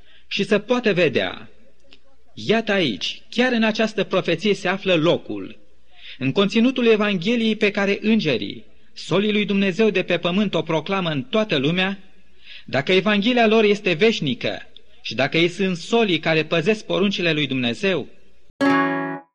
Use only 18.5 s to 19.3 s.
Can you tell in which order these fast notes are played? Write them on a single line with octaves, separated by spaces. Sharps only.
C#4 F#3 E3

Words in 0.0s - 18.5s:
și să poată vedea. Iată aici, chiar în această profeție se află locul, în conținutul Evangheliei pe care îngerii, solii lui Dumnezeu de pe pământ o proclamă în toată lumea, dacă Evanghelia lor este veșnică și dacă ei sunt solii care păzesc poruncile lui Dumnezeu,